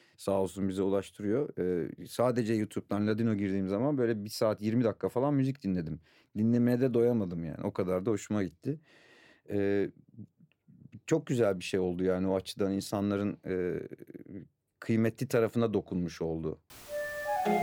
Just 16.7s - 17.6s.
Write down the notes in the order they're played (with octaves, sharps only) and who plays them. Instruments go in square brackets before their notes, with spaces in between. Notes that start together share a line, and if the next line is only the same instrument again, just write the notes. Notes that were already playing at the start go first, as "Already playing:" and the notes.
[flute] D5
G#5
F#5
[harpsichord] F3 G#3 [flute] F5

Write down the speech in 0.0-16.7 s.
sağ olsun bize ulaştırıyor. Ee, sadece YouTube'dan Ladino girdiğim zaman böyle bir saat 20 dakika falan müzik dinledim. Dinlemeye de doyamadım yani o kadar da hoşuma gitti. Ee, çok güzel bir şey oldu yani o açıdan insanların e, kıymetli tarafına dokunmuş oldu.